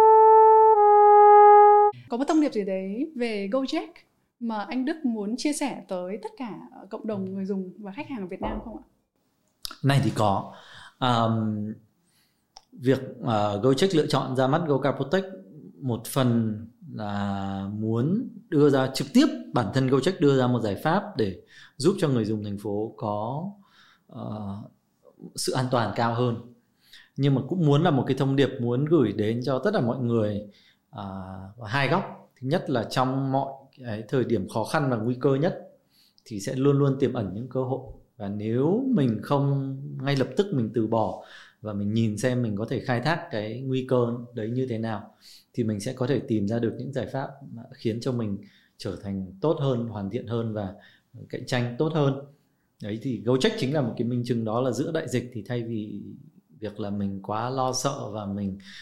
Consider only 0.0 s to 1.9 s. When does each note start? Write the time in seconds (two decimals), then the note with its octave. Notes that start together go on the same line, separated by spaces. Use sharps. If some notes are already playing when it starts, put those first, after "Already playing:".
Already playing: A4
0.75 G#4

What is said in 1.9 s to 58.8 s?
Có một thông điệp gì đấy về GoCheck mà anh Đức muốn chia sẻ tới tất cả cộng đồng người dùng và khách hàng ở Việt Nam không ạ? Này thì có. Um, việc ờ, uh, GoCheck lựa chọn ra mắt GoCar Protect một phần là muốn đưa ra trực tiếp bản thân GoCheck đưa ra một giải pháp để giúp cho người dùng thành phố có uh, sự an toàn cao hơn. Nhưng mà cũng muốn là một cái thông điệp muốn gửi đến cho tất cả mọi người uh, hai góc. Thứ nhất là trong mọi cái thời điểm khó khăn và nguy cơ nhất thì sẽ luôn luôn tiềm ẩn những cơ hội. Và nếu mình không ngay lập tức mình từ bỏ và mình nhìn xem mình có thể khai thác cái nguy cơ đấy như thế nào thì mình sẽ có thể tìm ra được những giải pháp khiến cho mình trở thành tốt hơn hoàn thiện hơn và cạnh tranh tốt hơn. Đấy thì GoCheck chính là một cái minh chứng đó là giữa đại dịch thì thay vì việc là mình quá lo sợ và mình